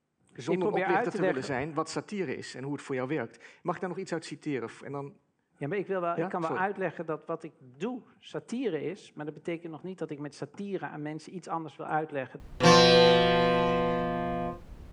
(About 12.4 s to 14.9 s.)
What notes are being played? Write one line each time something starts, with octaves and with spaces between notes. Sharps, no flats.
B2 F3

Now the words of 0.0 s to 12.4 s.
zonder oplichter te, te willen zijn wat satire is en hoe het voor jou werkt. Mag ik daar nog iets uit citeren? En dan ja, maar ik, wil wel, ik kan wel uitleggen dat wat ik doe satire is, maar dat betekent nog niet dat ik met satire aan mensen iets anders wil uitleggen